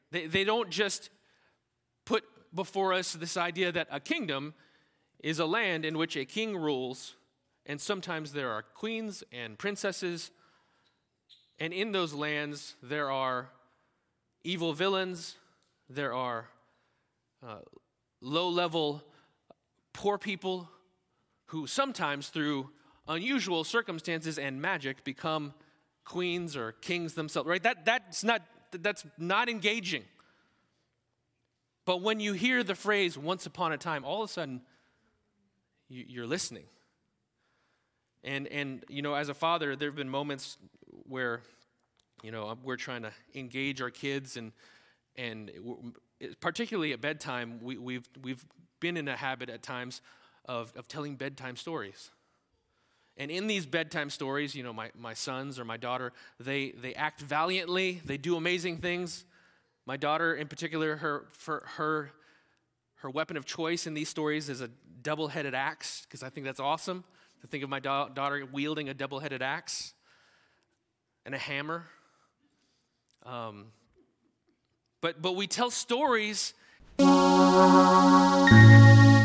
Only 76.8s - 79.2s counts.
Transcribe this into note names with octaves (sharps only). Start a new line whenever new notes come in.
F#3 C#4
A2 A#6